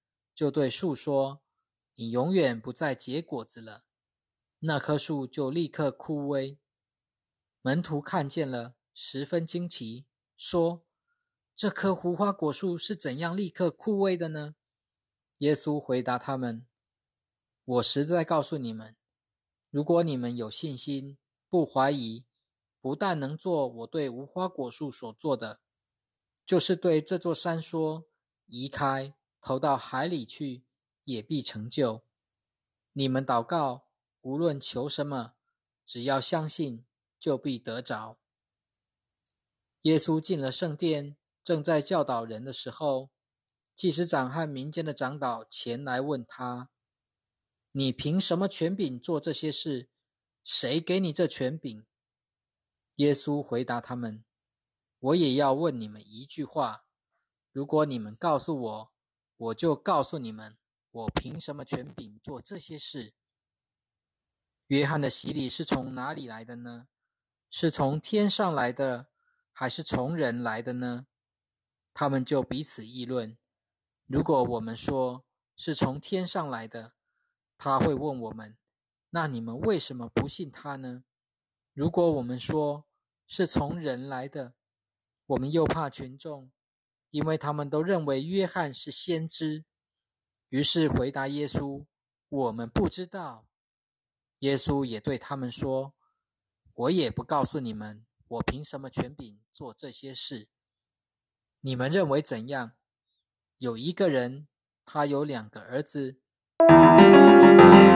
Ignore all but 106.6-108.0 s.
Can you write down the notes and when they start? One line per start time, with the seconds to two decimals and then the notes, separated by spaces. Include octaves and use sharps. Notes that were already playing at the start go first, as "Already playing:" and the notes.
Already playing: E4
106.69 E2
106.83 E2
106.98 G3 F4
107.13 C#4
107.28 G3
107.43 G3
107.59 F2
107.72 G3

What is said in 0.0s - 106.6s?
就对树说：“你永远不再结果子了。”那棵树就立刻枯萎。门徒看见了，十分惊奇，说：“这棵无花果树是怎样立刻枯萎的呢？”耶稣回答他们：“我实在告诉你们，如果你们有信心，不怀疑，不但能做我对无花果树所做的，就是对这座山说：‘移开，投到海里去’，也必成就。你们祷告。”无论求什么，只要相信，就必得着。耶稣进了圣殿，正在教导人的时候，祭司长和民间的长老前来问他：“你凭什么权柄做这些事？谁给你这权柄？”耶稣回答他们：“我也要问你们一句话，如果你们告诉我，我就告诉你们，我凭什么权柄做这些事。”约翰的洗礼是从哪里来的呢？是从天上来的，还是从人来的呢？他们就彼此议论。如果我们说是从天上来的，他会问我们：那你们为什么不信他呢？如果我们说是从人来的，我们又怕群众，因为他们都认为约翰是先知。于是回答耶稣：我们不知道。耶稣也对他们说：“我也不告诉你们，我凭什么权柄做这些事。你们认为怎样？有一个人，他有两个儿子，